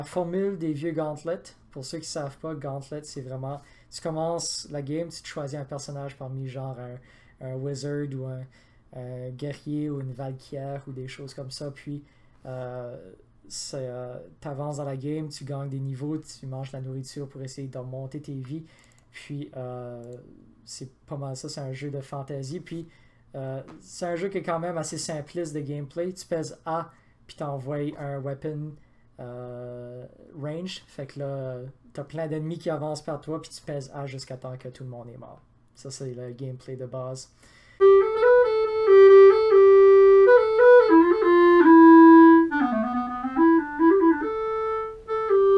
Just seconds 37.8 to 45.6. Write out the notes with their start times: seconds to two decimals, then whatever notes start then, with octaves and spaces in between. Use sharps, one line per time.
37.81 G4
38.01 A4
38.16 A4
38.23 B4
38.44 A4
38.66 A4
38.87 G4
39.09 G4
39.30 A4
39.51 G4
40.27 B4
40.37 A4
40.59 B4
40.80 A4
40.90 E4
41.01 F4
41.11 A4
41.22 F4
41.60 D4
41.65 E4
42.51 D4
42.61 B3
42.72 A3
42.83 B3
42.94 B3
43.08 B3
43.23 C4
43.37 E4
43.58 D4
43.79 E4
43.90 G4
44.00 E4
44.11 D4
44.22 A4
45.08 A4
45.29 G4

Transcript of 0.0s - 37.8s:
formule des vieux Gauntlet. Pour ceux qui ne savent pas, Gauntlet, c'est vraiment. Tu commences la game, tu choisis un personnage parmi genre un, wizard ou un, guerrier ou une valkyrie ou des choses comme ça. Puis, euh, tu avances dans la game, tu gagnes des niveaux, tu manges la nourriture pour essayer de monter tes vies. Puis, c'est pas mal ça, c'est un jeu de fantasy. Puis euh, c'est un jeu qui est quand même assez simpliste de gameplay. Tu pèses A, puis t'envoies un weapon euh, range. Fait que là, t'as plein d'ennemis qui avancent par toi, puis tu pèses A jusqu'à temps que tout le monde est mort. Ça, c'est le gameplay de base.